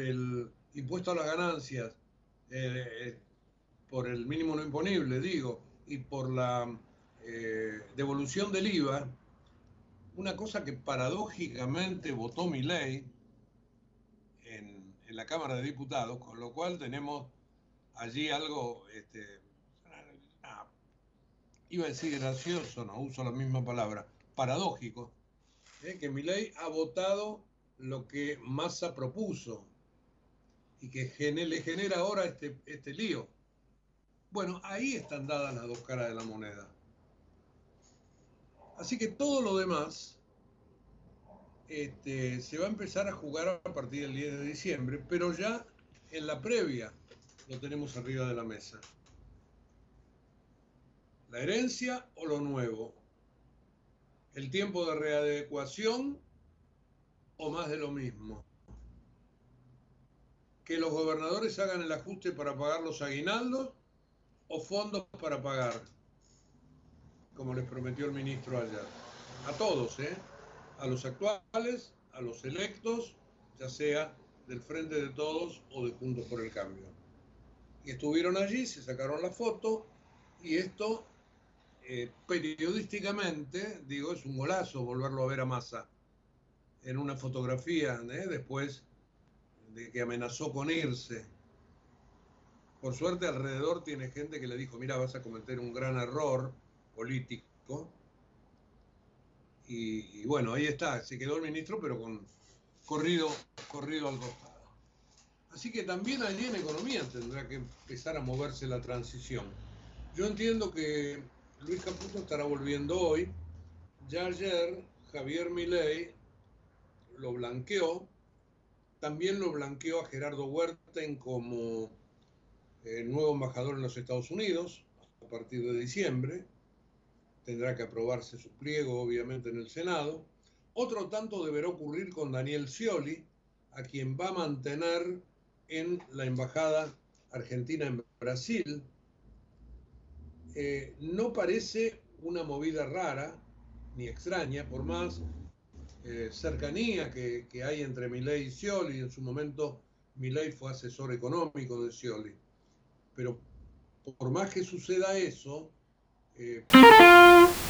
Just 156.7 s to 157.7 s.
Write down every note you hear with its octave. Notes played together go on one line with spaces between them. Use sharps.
C4
A#4
A4
F4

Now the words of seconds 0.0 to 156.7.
el impuesto a las ganancias, eh, eh, por el mínimo no imponible, digo, y por la eh, devolución del IVA, una cosa que paradójicamente votó mi ley en, la Cámara de Diputados, con lo cual tenemos allí algo, este, iba a decir gracioso, no uso la misma palabra, paradójico, que mi ley ha votado lo que Massa propuso y que le genera ahora este, este lío. Bueno, ahí están dadas las dos caras de la moneda. Así que todo lo demás este, se va a empezar a jugar a partir del 10 de diciembre, pero ya en la previa lo tenemos arriba de la mesa. La herencia o lo nuevo. El tiempo de readecuación o más de lo mismo. Que los gobernadores hagan el ajuste para pagar los aguinaldos o fondos para pagar, como les prometió el ministro ayer. A todos, ¿eh? A los actuales, a los electos, ya sea del Frente de Todos o de Juntos por el Cambio. Y estuvieron allí, se sacaron la foto y esto eh, periodísticamente, digo, es un golazo volverlo a ver a masa en una fotografía ¿eh? después de que amenazó con irse. Por suerte alrededor tiene gente que le dijo, mira, vas a cometer un gran error político. Y, bueno, ahí está, se quedó el ministro, pero con corrido, corrido al costado. Así que también allí en economía tendrá que empezar a moverse la transición. Yo entiendo que Luis Caputo estará volviendo hoy. Ya ayer Javier Milei lo blanqueó. También lo blanqueó a Gerardo Huerten como eh, nuevo embajador en los Estados Unidos a partir de diciembre. Tendrá que aprobarse su pliego, obviamente, en el Senado. Otro tanto deberá ocurrir con Daniel Scioli, a quien va a mantener en la embajada argentina en Brasil. Eh, no parece una movida rara ni extraña, por más eh, cercanía que, hay entre Milei y Scioli. En su momento Milei fue asesor económico de Scioli. Pero por más que suceda eso, eh,